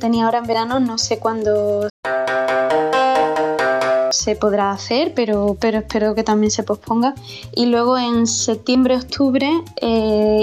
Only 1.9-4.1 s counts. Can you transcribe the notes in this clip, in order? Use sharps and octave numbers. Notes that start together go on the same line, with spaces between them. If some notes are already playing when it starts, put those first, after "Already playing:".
C3
C3
C3
D#3
C4
D#3
D#3
C3
C3